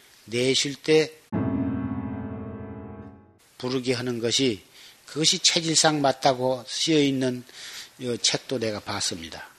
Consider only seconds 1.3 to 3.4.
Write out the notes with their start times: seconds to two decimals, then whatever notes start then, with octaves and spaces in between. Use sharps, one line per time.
1.32 E1 A1 F#2 A2 C3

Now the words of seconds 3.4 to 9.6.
부르게 하는 것이 그것이 체질상 맞다고 쓰여 있는 책도 내가 봤습니다.